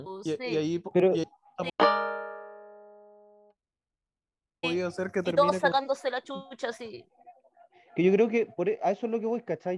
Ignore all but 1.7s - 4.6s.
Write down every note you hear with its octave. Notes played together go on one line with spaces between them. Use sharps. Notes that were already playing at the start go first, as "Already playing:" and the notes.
G#3 A#4 D5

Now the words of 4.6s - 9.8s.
podido hacer que y todos con- sacándose la chucha así. Que yo creo que por, e- a eso es lo que voy, ¿cachai?